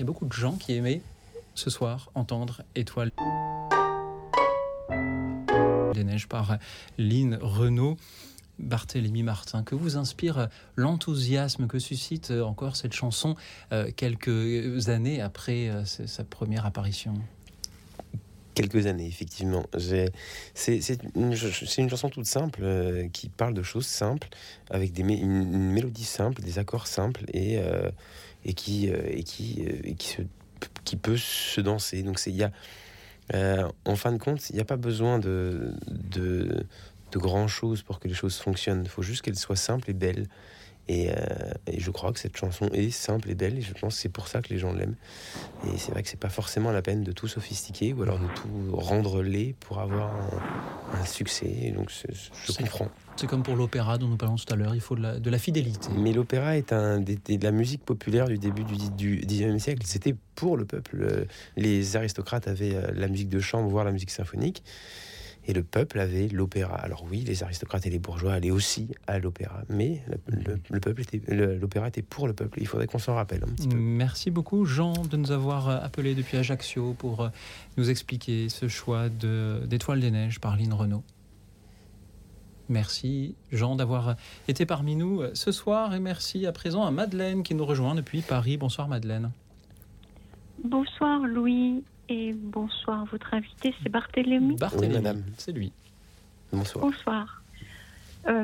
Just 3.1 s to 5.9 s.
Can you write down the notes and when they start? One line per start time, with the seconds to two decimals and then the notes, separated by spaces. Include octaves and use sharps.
3.18 D#3 A5
3.71 G4 A#5
4.33 C#5 B5
4.89 F1 E5 B6
5.48 A#1 B3 F#4 G#4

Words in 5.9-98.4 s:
des Neiges par Lynn Renault. Barthélemy Martin, que vous inspire l'enthousiasme que suscite encore cette chanson euh, quelques années après euh, sa première apparition? Quelques années, effectivement. C'est une, chanson toute simple euh, qui parle de choses simples, avec une, une mélodie simple, des accords simples et, et qui, euh, et qui, euh, et qui, se, qui peut se danser. Donc il y a, euh, en fin de compte, il n'y a pas besoin de, de, de grand chose pour que les choses fonctionnent. Il faut juste qu'elles soient simples et belles. Et, euh, et je crois que cette chanson est simple et belle, et je pense que c'est pour ça que les gens l'aiment. Et c'est vrai que c'est pas forcément la peine de tout sophistiquer ou alors de tout rendre laid pour avoir un, un succès. Et donc je comprends. C'est comme pour l'opéra dont nous parlons tout à l'heure, il faut de la, de la fidélité. Mais l'opéra est un des- de la musique populaire du début du, 19e siècle. C'était pour le peuple. Euh, Les aristocrates avaient euh, la musique de chambre, voire la musique symphonique. Et le peuple avait l'opéra. Alors oui, les aristocrates et les bourgeois allaient aussi à l'opéra. Mais le, le- le peuple était, l'opéra était pour le peuple. Il faudrait qu'on s'en rappelle un petit peu. Merci beaucoup Jean de nous avoir euh, appelé depuis Ajaccio pour euh, nous expliquer ce choix de- d'Étoile des Neiges par Lynn Renault. Merci Jean d'avoir euh, été parmi nous ce soir et merci à présent à Madeleine qui nous rejoint depuis Paris. Bonsoir Madeleine. Bonsoir Louis et bonsoir votre invité, c'est Barthélémy. Barthélémy, Oui, madame. c'est lui. Bonsoir. Bonsoir. Euh,